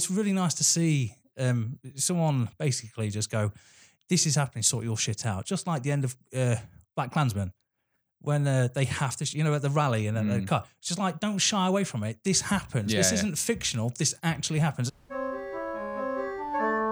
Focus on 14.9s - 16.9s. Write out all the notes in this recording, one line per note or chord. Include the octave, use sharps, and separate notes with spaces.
C4 C#5
G4
E4
G#3
C4
G4
D4
C#5
A3 D5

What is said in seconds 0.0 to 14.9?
It's really nice to see um someone basically just go. this is happening, sort your shit out. Just like the end of uh, Black Klansman, when uh, they have to, you know, at the rally and then they cut. It's just like, don't shy away from it. This happens. Yeah, this yeah. isn't fictional. This actually happens.